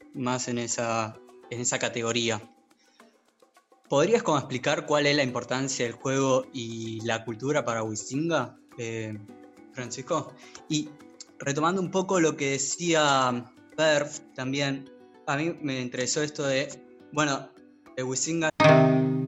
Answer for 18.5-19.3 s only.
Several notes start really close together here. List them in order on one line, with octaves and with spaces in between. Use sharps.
D#4 D#3 C3